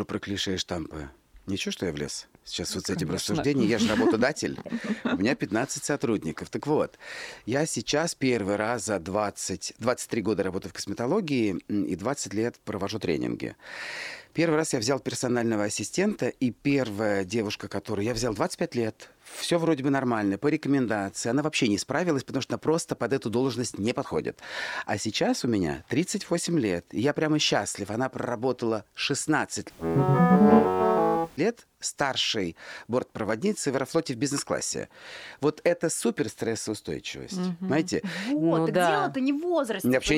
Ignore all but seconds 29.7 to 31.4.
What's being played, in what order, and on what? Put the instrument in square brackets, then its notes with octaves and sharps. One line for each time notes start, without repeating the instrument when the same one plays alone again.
[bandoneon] E2
[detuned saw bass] C#3 [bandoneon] F#3
[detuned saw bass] C#3
[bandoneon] B3
[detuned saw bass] F3
[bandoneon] D3 [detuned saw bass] F#3
[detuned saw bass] G#3
[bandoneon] F#2
[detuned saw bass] A3
[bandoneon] F#3
A3
E3